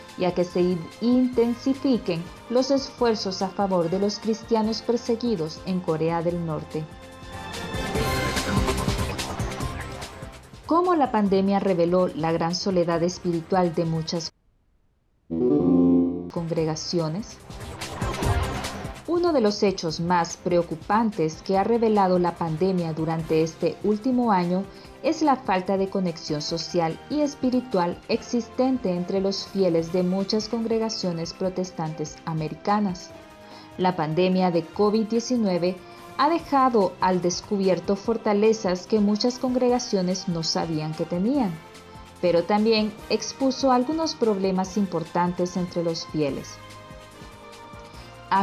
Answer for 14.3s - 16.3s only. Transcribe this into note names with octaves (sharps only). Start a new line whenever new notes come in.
E2
B2
D3
F2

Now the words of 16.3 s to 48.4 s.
congregaciones? Uno de los hechos más preocupantes que ha revelado la pandemia durante este último año es la falta de conexión social y espiritual existente entre los fieles de muchas congregaciones protestantes americanas. La pandemia de COVID-19 ha dejado al descubierto fortalezas que muchas congregaciones no sabían que tenían, pero también expuso algunos problemas importantes entre los fieles. A